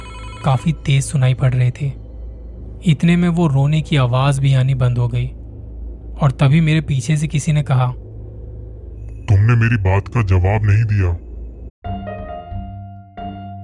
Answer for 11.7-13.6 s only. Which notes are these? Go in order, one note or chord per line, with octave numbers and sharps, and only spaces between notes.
G2 F5
D#5
F2
F5
G2
G2 F5